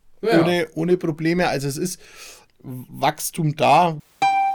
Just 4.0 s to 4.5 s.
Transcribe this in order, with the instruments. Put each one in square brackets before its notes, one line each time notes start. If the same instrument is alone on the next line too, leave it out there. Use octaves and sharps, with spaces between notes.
[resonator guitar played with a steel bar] G5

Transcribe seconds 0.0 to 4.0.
ja. Ohne, ohne Probleme. Also es ist Wachstum da.